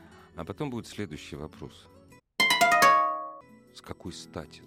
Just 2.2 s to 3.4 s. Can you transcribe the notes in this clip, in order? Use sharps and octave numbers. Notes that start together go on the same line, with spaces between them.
C6
B5
F5
D#5
C#5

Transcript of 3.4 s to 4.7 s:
С какой стати?